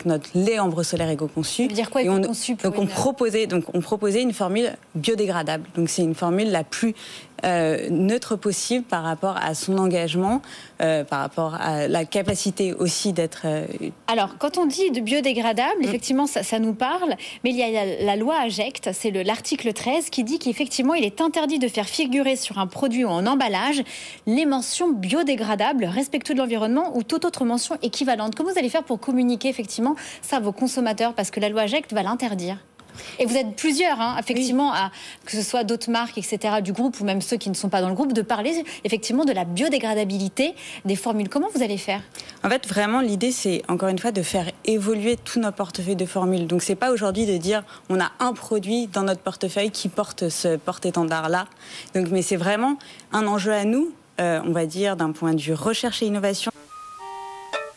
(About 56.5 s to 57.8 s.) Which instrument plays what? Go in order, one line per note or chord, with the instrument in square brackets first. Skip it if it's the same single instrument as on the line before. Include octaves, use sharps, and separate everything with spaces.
[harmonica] D3
D#6
G4 A#5
[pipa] A4 D5 D#5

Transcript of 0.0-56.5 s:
notre lait ambre solaire éco-conçu. Dire quoi éco-conçu Donc on proposait, donc on proposait une formule biodégradable. Donc c'est une formule la plus neutre possible par rapport à son engagement, par rapport à la capacité aussi d'être. Alors, quand on dit de biodégradable, mm. effectivement, ça, ça, nous parle, mais il y a la, loi AGECT, c'est l'article 13 qui dit qu'effectivement, il est interdit de faire figurer sur un produit ou en emballage les mentions biodégradables, respectueux de l'environnement ou toute autre mention équivalente. Comment vous allez faire pour communiquer effectivement ça à vos consommateurs? Parce que la loi AGECT va l'interdire. Et vous êtes plusieurs, hein, effectivement, à, que ce soit d'autres marques, etc., du groupe, ou même ceux qui ne sont pas dans le groupe, de parler effectivement de la biodégradabilité des formules. Comment vous allez faire? En fait, vraiment, l'idée, c'est encore une fois de faire évoluer tous nos portefeuilles de formules. Donc, c'est pas aujourd'hui de dire on a un produit dans notre portefeuille qui porte ce porte-étendard-là. Donc, mais c'est vraiment un enjeu à nous euh, on va dire, d'un point de vue recherche et innovation,